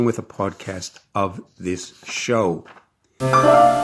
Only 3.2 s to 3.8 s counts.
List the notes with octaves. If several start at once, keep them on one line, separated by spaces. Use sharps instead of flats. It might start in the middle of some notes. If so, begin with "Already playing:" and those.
Already playing: C3
D6
D4 E5
F5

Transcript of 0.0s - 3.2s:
with a podcast of this show.